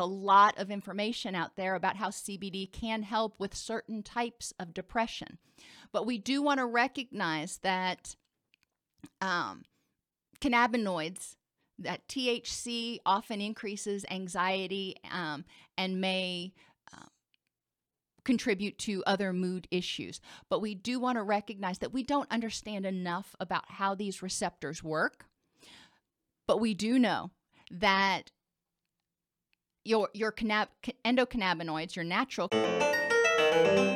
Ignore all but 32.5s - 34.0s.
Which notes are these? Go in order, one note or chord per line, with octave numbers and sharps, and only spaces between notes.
A2
F2
D4
A#5
A#4
E5
D#3
E3
G2
C4